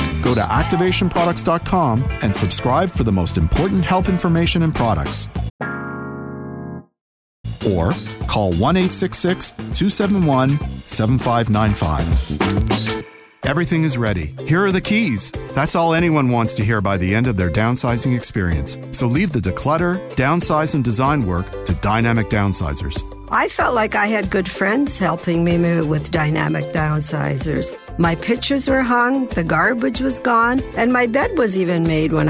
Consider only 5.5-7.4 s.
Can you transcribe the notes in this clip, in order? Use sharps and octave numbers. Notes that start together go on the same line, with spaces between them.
F2 C#3 F3 G#3 A#3